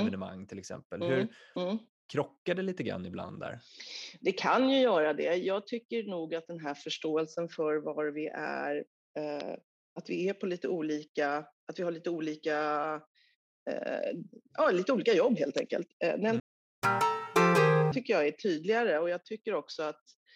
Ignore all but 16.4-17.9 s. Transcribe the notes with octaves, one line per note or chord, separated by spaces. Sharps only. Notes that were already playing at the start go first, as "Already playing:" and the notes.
A#2 G3
A4 A#5
F3 F4 G4 A4
D#3 G4 G#4 C5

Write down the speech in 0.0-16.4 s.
evenemang till exempel. Mm. Hur, mm. Krockar det lite grann ibland där? Det kan ju göra det. Jag tycker nog att den här förståelsen för var vi är, eh, att vi är på lite olika, att vi har lite olika eh, ja, lite olika jobb helt enkelt. Eh, den mm.